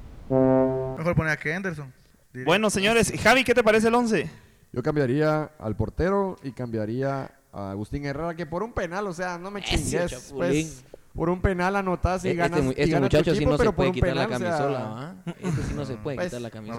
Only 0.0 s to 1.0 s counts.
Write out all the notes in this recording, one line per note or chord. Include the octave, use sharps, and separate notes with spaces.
C3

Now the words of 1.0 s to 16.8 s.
mejor poner a Henderson. diría. Bueno, señores, Javi, ¿qué te parece el once? Yo cambiaría al portero y cambiaría a Agustín Herrera, que por un penal, o sea, no me chingues. chapulín. Pues, por un penal anotás y Este, ganas. y este gana tu muchacho sí no se puede quitar la penal, o sea, camisola, ¿va? Este sí no se puede Pues, quitar la No camisola.